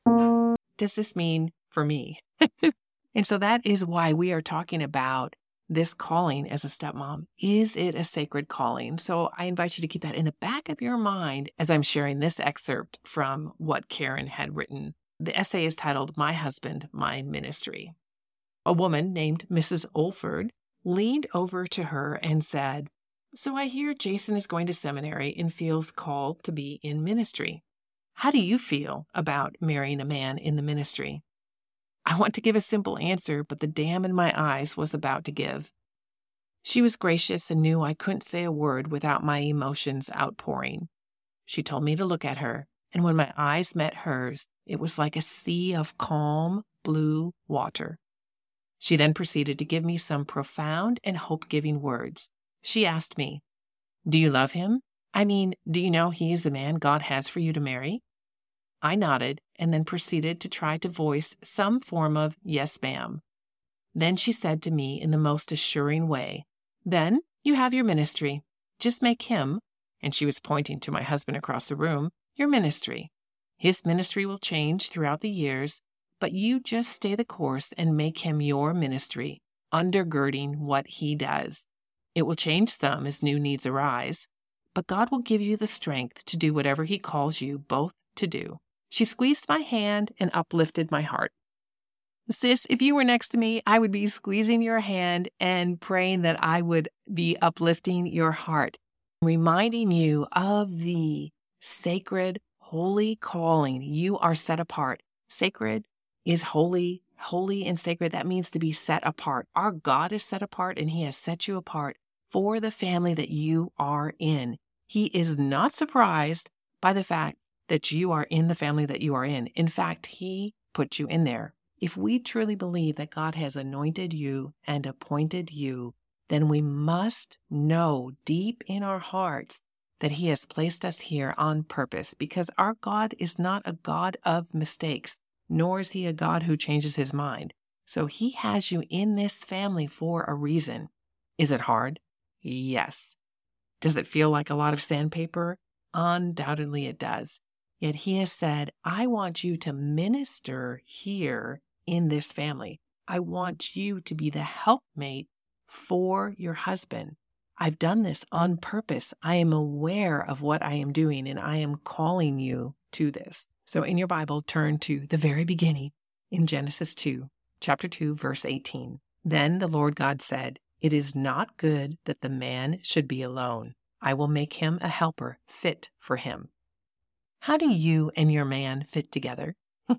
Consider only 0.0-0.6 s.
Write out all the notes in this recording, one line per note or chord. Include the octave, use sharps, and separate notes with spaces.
A#3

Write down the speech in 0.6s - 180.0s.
does this mean for me? and so that is why we are talking about this calling as a stepmom? Is it a sacred calling? So I invite you to keep that in the back of your mind as I'm sharing this excerpt from what Karen had written. The essay is titled My Husband, My Ministry. A woman named Mrs. Olford leaned over to her and said, So I hear Jason is going to seminary and feels called to be in ministry. How do you feel about marrying a man in the ministry? I want to give a simple answer, but the dam in my eyes was about to give. She was gracious and knew I couldn't say a word without my emotions outpouring. She told me to look at her, and when my eyes met hers, it was like a sea of calm, blue water. She then proceeded to give me some profound and hope giving words. She asked me, Do you love him? I mean, do you know he is the man God has for you to marry? I nodded and then proceeded to try to voice some form of yes, ma'am. Then she said to me in the most assuring way, Then you have your ministry. Just make him, and she was pointing to my husband across the room, your ministry. His ministry will change throughout the years, but you just stay the course and make him your ministry, undergirding what he does. It will change some as new needs arise, but God will give you the strength to do whatever He calls you both to do. She squeezed my hand and uplifted my heart. Sis, if you were next to me, I would be squeezing your hand and praying that I would be uplifting your heart, reminding you of the sacred, holy calling. You are set apart. Sacred is holy, holy and sacred. That means to be set apart. Our God is set apart and He has set you apart for the family that you are in. He is not surprised by the fact that you are in the family that you are in. In fact, He put you in there. If we truly believe that God has anointed you and appointed you, then we must know deep in our hearts that He has placed us here on purpose because our God is not a God of mistakes, nor is He a God who changes His mind. So He has you in this family for a reason. Is it hard? Yes. Does it feel like a lot of sandpaper? Undoubtedly it does. Yet He has said, I want you to minister here in this family. I want you to be the helpmate for your husband. I've done this on purpose. I am aware of what I am doing and I am calling you to this. So in your Bible, turn to the very beginning in Genesis 2, chapter 2, verse 18. Then the Lord God said, It is not good that the man should be alone. I will make him a helper fit for him. How do you and your man fit together?